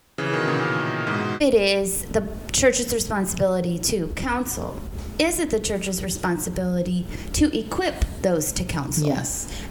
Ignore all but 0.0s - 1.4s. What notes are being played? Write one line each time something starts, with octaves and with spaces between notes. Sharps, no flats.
C#3 E3
B2 D#3
A#2 C#3
G#2 B2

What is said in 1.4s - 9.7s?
it is the church's responsibility to counsel, is it the church's responsibility to equip those to counsel? Yes.